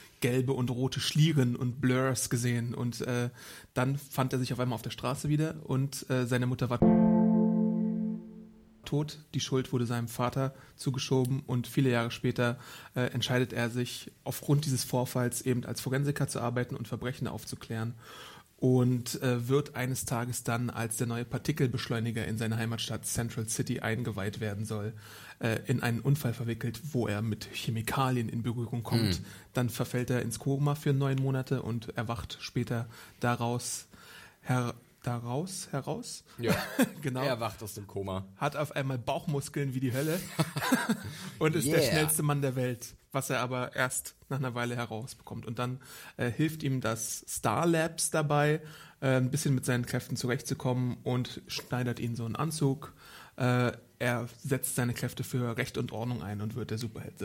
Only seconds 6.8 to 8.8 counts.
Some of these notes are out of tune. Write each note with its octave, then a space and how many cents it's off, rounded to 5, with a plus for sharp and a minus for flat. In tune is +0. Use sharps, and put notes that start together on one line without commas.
F3 +0 A3 +0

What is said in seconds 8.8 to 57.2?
tot. Die Schuld wurde seinem Vater zugeschoben und viele Jahre später äh, entscheidet er sich aufgrund dieses Vorfalls eben als Forensiker zu arbeiten und Verbrechen aufzuklären und äh, wird eines Tages dann als der neue Partikelbeschleuniger in seine Heimatstadt Central City eingeweiht werden soll, äh, in einen Unfall verwickelt, wo er mit Chemikalien in Berührung kommt. Mhm. Dann verfällt er ins Koma für neun Monate und erwacht später daraus her daraus heraus. Ja, genau. Er erwacht aus dem Koma. Hat auf einmal Bauchmuskeln wie die Hölle und ist yeah. der schnellste Mann der Welt was er aber erst nach einer Weile herausbekommt. Und dann äh, hilft ihm das Star Labs dabei, äh, ein bisschen mit seinen Kräften zurechtzukommen und schneidert ihn so einen Anzug. Äh, er setzt seine Kräfte für Recht und Ordnung ein und wird der Superheld The